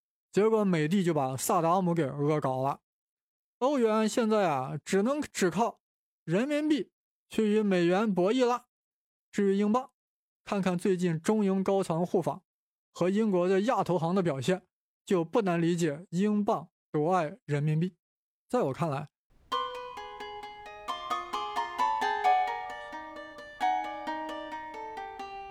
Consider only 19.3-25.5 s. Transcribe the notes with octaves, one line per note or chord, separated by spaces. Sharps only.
B4 C6 D6
B4
G#4
G#4
G#4
D#5
F4 C6 D6
F4 C#6 D#6
G#4 C6 D6
F4 A#5 C6
C#5 A5 B5
G#4 G5 A5
D5 F#5 G#5
A#4
D5
D#4
D5
D5
D#4 F#5 G#5
D5
D#4
D5
D#4
A4
G4
G4